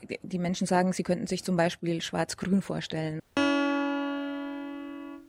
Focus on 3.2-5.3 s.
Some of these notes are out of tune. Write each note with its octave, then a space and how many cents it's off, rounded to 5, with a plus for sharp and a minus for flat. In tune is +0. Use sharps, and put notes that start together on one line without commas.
C#4 +30 E4 -15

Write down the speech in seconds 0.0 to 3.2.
die Menschen sagen, sie könnten sich zum Beispiel Schwarz-Grün vorstellen.